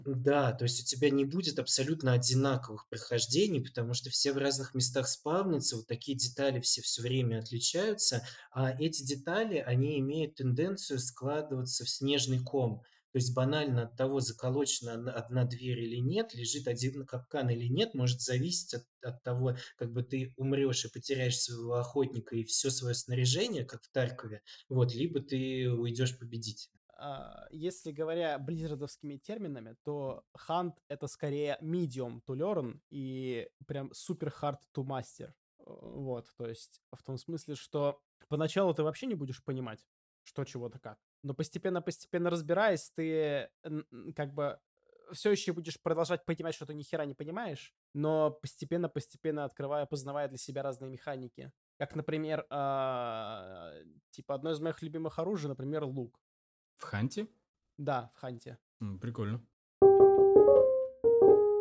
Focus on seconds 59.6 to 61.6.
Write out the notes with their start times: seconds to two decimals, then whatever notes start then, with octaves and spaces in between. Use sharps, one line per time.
59.82 G4
60.00 G4
60.18 G4
60.36 G#4
60.48 C#5
60.55 C5
61.04 A#4
61.22 G4
61.28 G#4